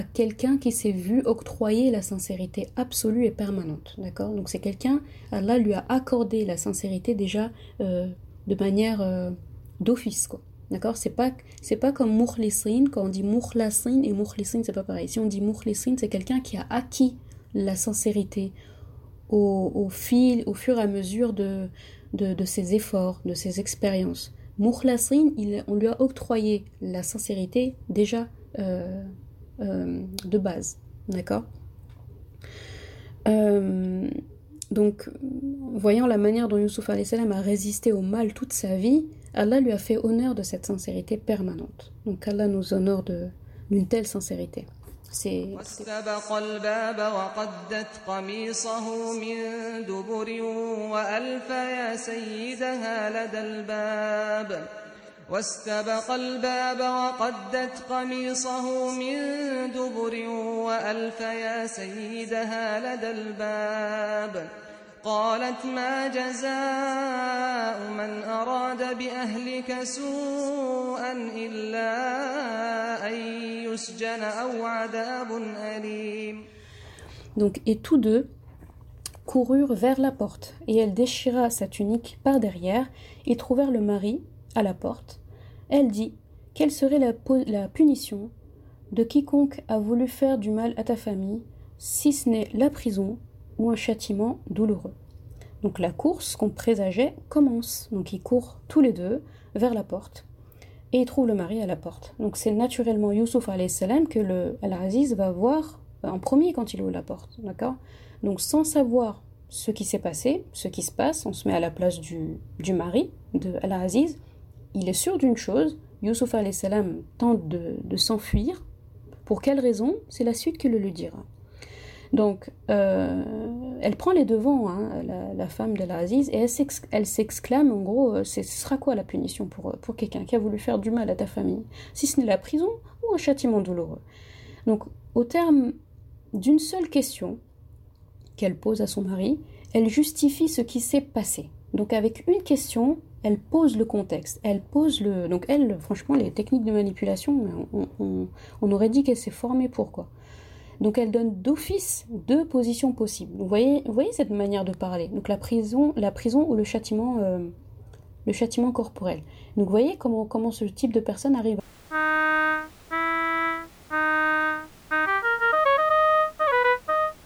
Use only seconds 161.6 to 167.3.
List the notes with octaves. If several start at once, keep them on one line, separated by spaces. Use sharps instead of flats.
D#4
E4
D#4
D#4
G4
A#4
A#4
D#5
C#5
D#5
D#5
D#5
C#5
B4
B4
D#5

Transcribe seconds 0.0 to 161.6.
quelqu'un qui s'est vu octroyer la sincérité absolue et permanente. D'accord? Donc c'est quelqu'un, Allah lui a accordé la sincérité déjà euh, de manière euh, d'office, quoi. D'accord? C'est pas c'est pas comme mukhlisin quand on dit mukhlasin et mukhlisin c'est pas pareil. Si on dit mukhlisin, c'est quelqu'un qui a acquis la sincérité au, fil, au fur et à mesure de, de, ses efforts, de ses expériences. Mukhlasin, on lui a octroyé la sincérité déjà euh, euh, de base. D'accord? Euh, Donc, voyant la manière dont Yusuf a résisté au mal toute sa vie, Allah lui a fait honneur de cette sincérité permanente. Donc Allah nous honore d'une telle sincérité. واستبق الباب وقدت قميصه من دبر وألف يا سيدها لدى الباب. واستبق الباب وقدت قميصه من دبر وألف يا سيدها لدى الباب. قالت ما جزاء من أراد بأهلك سوءا إلا أن يسجن أو عذاب أليم Donc, et tous deux coururent vers la porte, et elle déchira sa tunique par derrière, et trouvèrent le mari à la porte. Elle dit, Quelle serait la, la punition de quiconque a voulu faire du mal à ta famille, si ce n'est la prison ou un châtiment douloureux. Donc la course qu'on présageait commence. Donc ils courent tous les deux vers la porte et ils trouvent le mari à la porte. Donc c'est naturellement Youssouf salam que le Al-Aziz va voir en premier quand il ouvre la porte. D'accord? Donc sans savoir ce qui s'est passé, ce qui se passe, on se met à la place du, du mari de Al-Aziz. Il est sûr d'une chose, Youssouf salam tente de, de s'enfuir Pour quelle raison? C'est la suite qui le lui dira. Donc, euh, elle prend les devants, hein, la, femme de l'Aziz, et elle s'exclame, en gros, euh, ce sera quoi la punition pour, euh, pour quelqu'un qui a voulu faire du mal à ta famille Si ce n'est la prison ou un châtiment douloureux. Donc, au terme d'une seule question qu'elle pose à son mari, elle justifie ce qui s'est passé. Donc, avec une question, elle pose le contexte, elle pose le... Donc, elle, franchement, les techniques de manipulation, on, on aurait dit qu'elle s'est formée pour quoi donc elle donne d'office deux positions possibles. Vous voyez, cette manière de parler. Donc la prison, la prison ou le châtiment, euh, le châtiment corporel. Donc vous voyez comment comment ce type de personne arrive